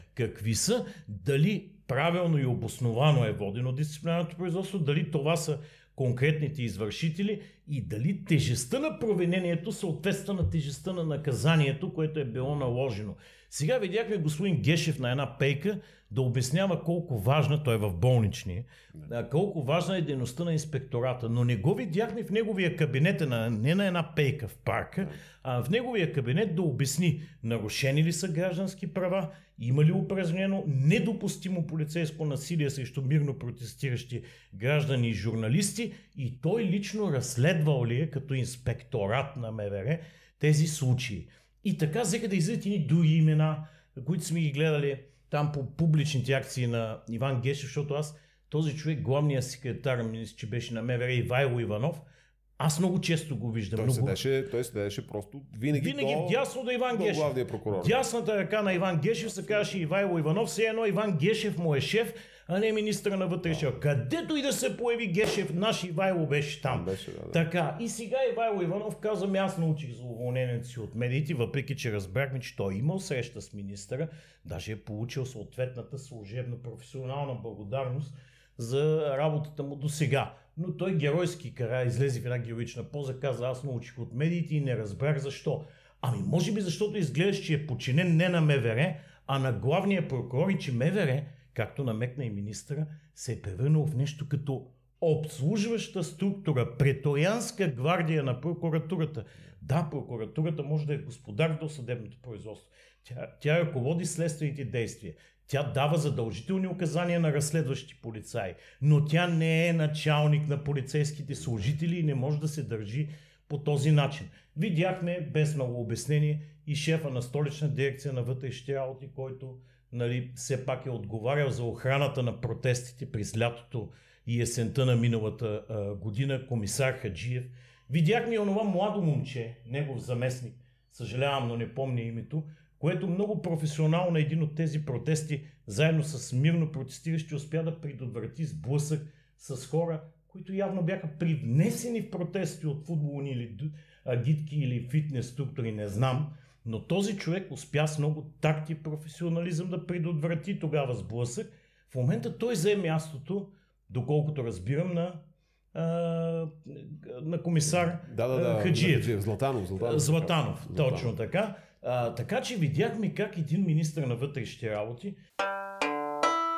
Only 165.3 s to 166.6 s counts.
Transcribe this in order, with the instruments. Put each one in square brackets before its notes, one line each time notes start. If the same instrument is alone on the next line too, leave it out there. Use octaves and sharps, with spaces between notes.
[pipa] G3
D3
E4